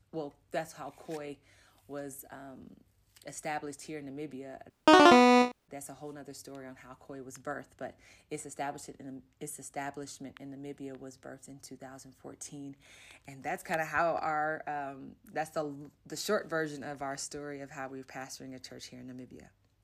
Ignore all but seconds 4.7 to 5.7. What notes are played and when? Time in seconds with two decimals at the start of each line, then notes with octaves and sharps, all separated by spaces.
4.88 D#4
4.94 F#4
4.99 D4
5.05 F4
5.11 B3